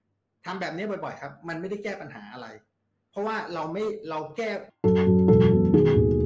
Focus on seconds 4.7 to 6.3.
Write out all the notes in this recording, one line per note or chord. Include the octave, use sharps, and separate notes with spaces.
F#2 A4
F#2
E1 A4
B2
D#3 G#4
D#2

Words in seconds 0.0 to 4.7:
ทำแบบนี้บ่อยๆครับ มันไม่ได้แก้ปัญหาอะไรเพราะว่าเราไม่เราแก้